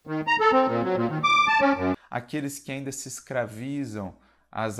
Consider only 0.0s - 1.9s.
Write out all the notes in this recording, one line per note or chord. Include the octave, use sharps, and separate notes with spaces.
D#3
A#5
A4
C4
A#2
F#3
A#2
D#3
D6
A5
C#4
F#2